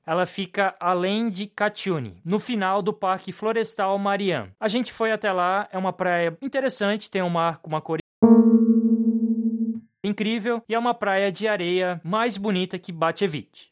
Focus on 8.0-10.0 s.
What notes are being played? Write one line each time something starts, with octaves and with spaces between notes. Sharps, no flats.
A3 A#3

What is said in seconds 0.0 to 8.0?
Ela fica além de Catiune, no final do Parque Florestal Marian. A gente foi até lá, é uma praia interessante, tem um mar com uma cor